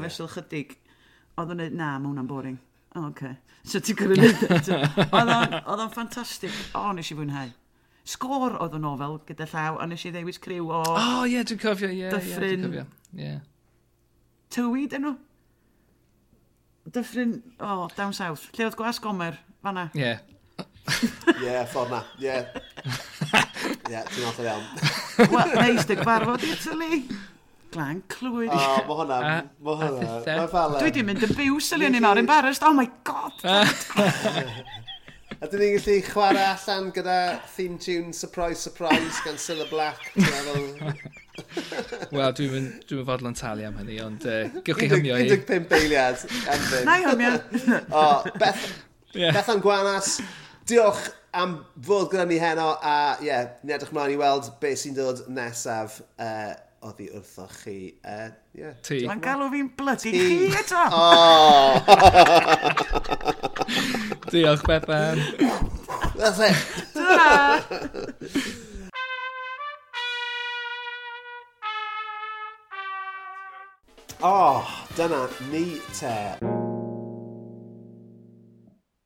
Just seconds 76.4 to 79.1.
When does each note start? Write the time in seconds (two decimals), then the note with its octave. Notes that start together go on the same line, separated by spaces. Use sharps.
76.42 A#2 F#3 G#3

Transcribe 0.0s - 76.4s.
fesol chydig, oedd o'n dweud, na, mae hwnna'n boring. O, oce. okay. So ti'n gwrdd yn Oedd o'n ffantastig. O, nes i fwynhau sgôr oedd y nofel gyda llaw, a nes i ddewis criw o... O, oh, ie, yeah, dwi'n cofio, ie, yeah, dyffryn... dwi'n cofio. Yeah. Tywyd enw? Dyffryn, o, oh, down south. Lle oedd gwas gomer, fanna? Ie. Ie, ffordd na, ie. Ie, ti'n off iawn. Wel, neis dy gwarfod i tylu. Glan clwyd. O, oh, mae hwnna, mae hwnna. Mae falen. Dwi di mynd yn byw, syliwn ni ar embarrassed. Oh my god! A dyn ni'n gallu chwarae allan gyda theme tune Surprise Surprise gan Cilla Black. Wel, dwi'n mynd dwi fodlon talu am hynny, ond uh, gywch chi hymio i. 15 beiliad. Na i hymio. o, Beth, yeah. Bethan Gwanas, diolch am fod gyda ni heno a ie, yeah, ni edrych mlaen i weld beth sy'n dod nesaf. Uh, oddi wrtho chi. E, uh, yeah. Ti. Mae'n galw fi'n blydi chi eto! Oh. Diolch, Bethan. That's it. Ta-ra! O, oh, dyna ni te.